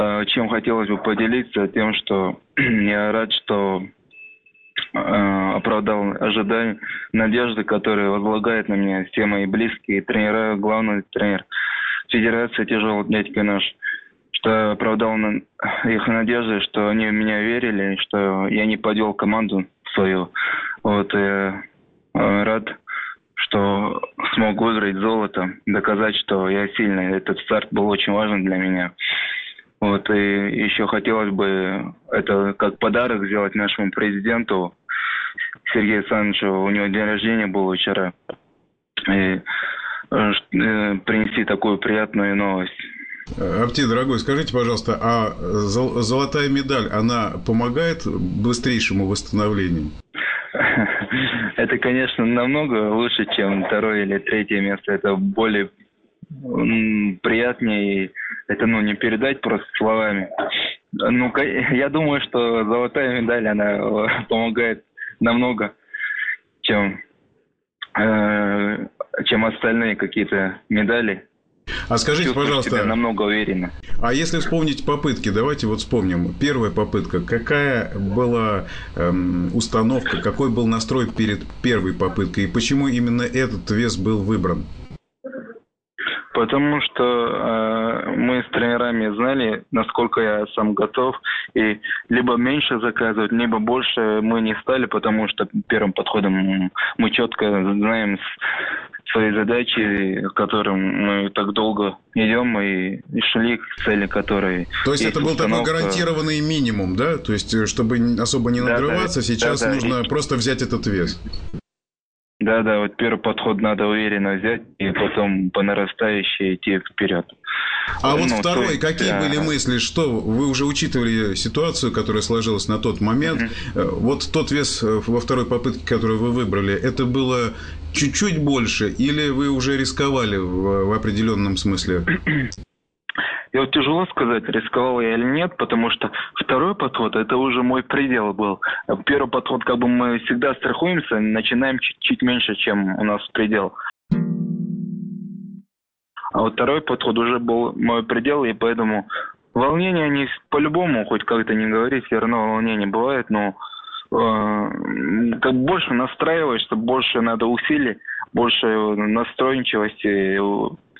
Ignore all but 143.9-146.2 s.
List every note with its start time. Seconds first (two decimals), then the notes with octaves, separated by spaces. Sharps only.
144.11 E3 F3 G3 A#3